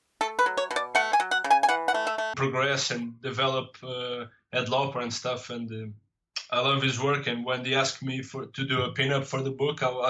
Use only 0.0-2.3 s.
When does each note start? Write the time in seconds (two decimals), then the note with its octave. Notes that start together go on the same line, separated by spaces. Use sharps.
0.21 A3 A4
0.39 B4
0.46 F#3
0.57 C#5
0.71 B2
0.76 D5
0.95 A3 F#5
1.13 G#5
1.20 F#3
1.31 F#5
1.44 C#3
1.50 G#5
1.63 G#5
1.69 E3 F#5
1.88 F#5
1.94 A3
2.07 E5
2.18 A3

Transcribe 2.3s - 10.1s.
progress and develop uh, Headlopper and stuff and uh, I love his work. And when they asked me for to do a pinup for the book I, I